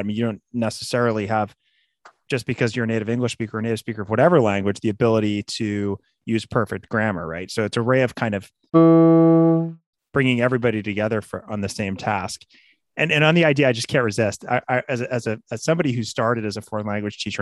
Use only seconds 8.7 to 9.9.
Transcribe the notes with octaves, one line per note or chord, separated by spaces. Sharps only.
E3